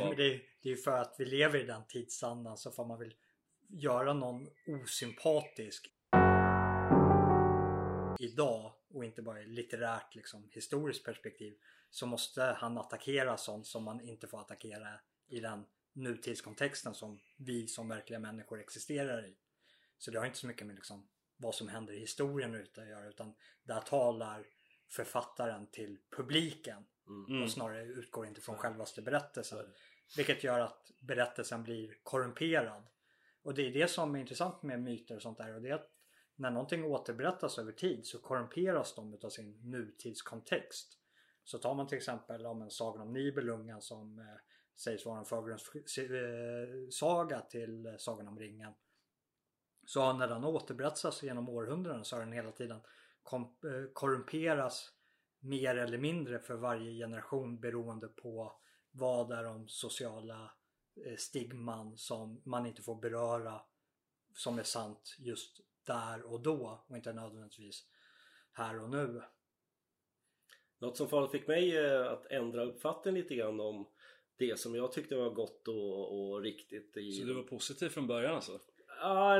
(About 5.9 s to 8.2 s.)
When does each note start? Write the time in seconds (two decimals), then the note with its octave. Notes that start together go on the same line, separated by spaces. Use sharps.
6.13 F#1 F#2 F#3 F#4
6.91 F#1 F#2 D3 F#3 G4
7.10 G4
7.29 F#4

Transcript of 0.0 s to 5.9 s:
av. det, är, det är ju för att vi lever i den tidsandan så får man väl göra någon osympatisk